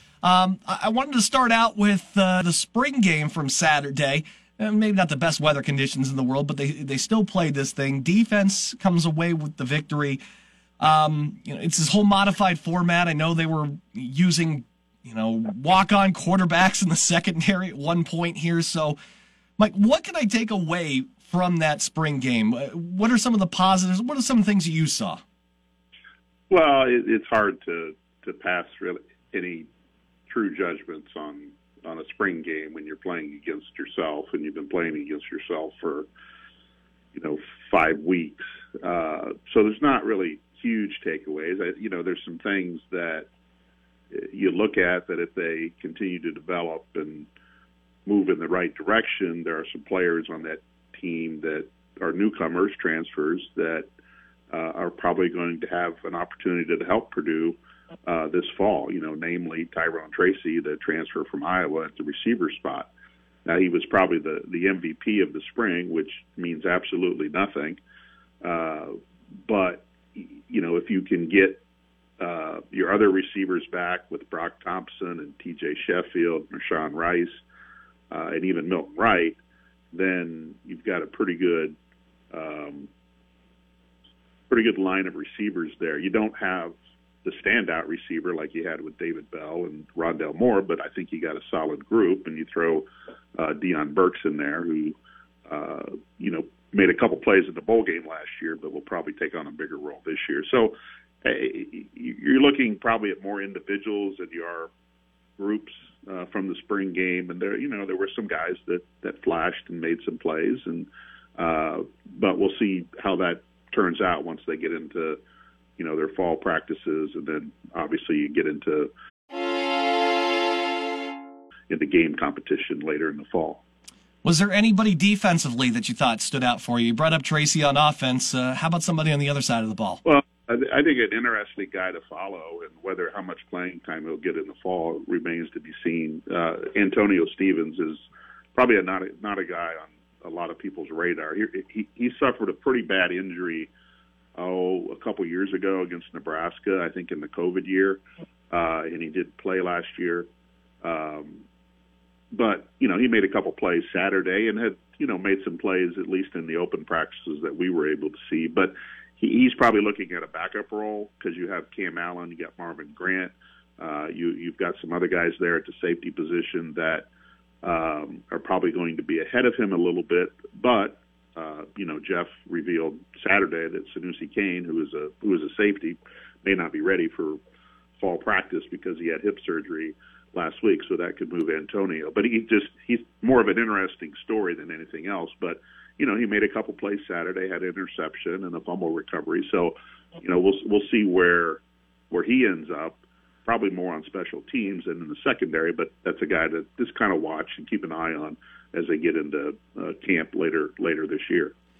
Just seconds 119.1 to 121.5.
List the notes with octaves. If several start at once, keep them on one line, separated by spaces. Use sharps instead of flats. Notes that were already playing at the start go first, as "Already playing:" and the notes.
C#4 F4 A4 F5